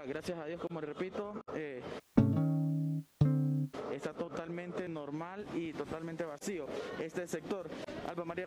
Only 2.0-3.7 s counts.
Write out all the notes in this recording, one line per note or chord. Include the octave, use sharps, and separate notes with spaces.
G#2 C3 A3 C#4
D#3 C#4
D3 C4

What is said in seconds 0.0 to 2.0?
gracias a Dios, como repito, eh,